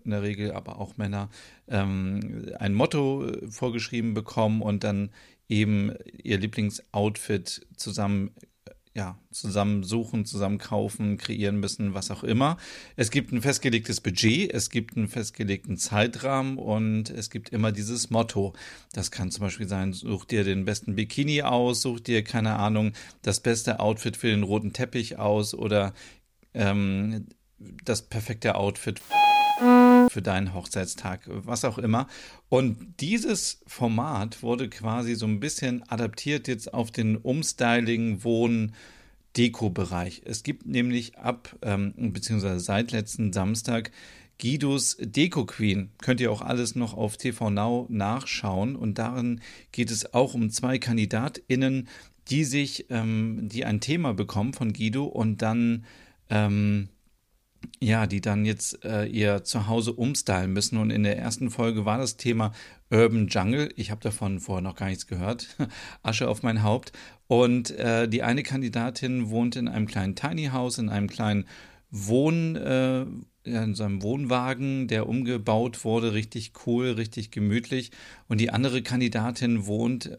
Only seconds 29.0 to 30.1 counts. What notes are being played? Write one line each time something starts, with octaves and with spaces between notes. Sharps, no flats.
G#5
B3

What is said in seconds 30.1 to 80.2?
für deinen Hochzeitstag, was auch immer. Und dieses Format wurde quasi so ein bisschen adaptiert jetzt auf den Umstyling, Wohnen, Deko-Bereich. Es gibt nämlich ab, ähm, beziehungsweise seit letzten Samstag, Guidos Deko Queen. Könnt ihr auch alles noch auf TV Now nachschauen. Und darin geht es auch um zwei KandidatInnen, die sich, ähm, die ein Thema bekommen von Guido und dann ähm, ja, die dann jetzt äh, ihr Zuhause umstylen müssen. Und in der ersten Folge war das Thema Urban Jungle. Ich habe davon vorher noch gar nichts gehört. Asche auf mein Haupt. Und äh, die eine Kandidatin wohnt in einem kleinen Tiny House, in einem kleinen Wohn, äh, in seinem Wohnwagen, der umgebaut wurde, richtig cool, richtig gemütlich. Und die andere Kandidatin wohnt